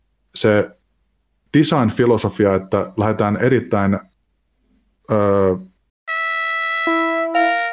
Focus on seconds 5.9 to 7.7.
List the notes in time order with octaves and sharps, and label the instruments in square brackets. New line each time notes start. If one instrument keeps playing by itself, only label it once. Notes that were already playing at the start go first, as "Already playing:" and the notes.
[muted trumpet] E5
[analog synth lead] E4
[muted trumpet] A#4 [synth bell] F5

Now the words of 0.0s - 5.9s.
se design-filosofia, että lähdetään erittäin ö,